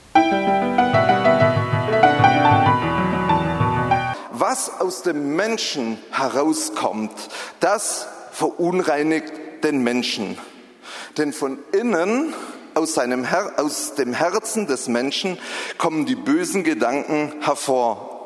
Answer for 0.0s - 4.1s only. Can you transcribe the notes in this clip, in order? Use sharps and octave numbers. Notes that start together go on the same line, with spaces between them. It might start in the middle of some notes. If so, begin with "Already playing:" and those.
E4 G5
G3
G3
B3
B3 F#5
B2 E5
G3 F#5
B3 E5
B2 E5
B2
B2
A3 E5
D4 F#5
B2
G5
D4
A5
B2
B2 B5
E2
F#3
F#3
E2 A5
E2
B2
B2
G5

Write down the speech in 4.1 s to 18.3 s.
was aus dem Menschen herauskommt, das verunreinigt den Menschen. Denn von innen, aus, seinem Her aus dem Herzen des Menschen, kommen die bösen Gedanken hervor.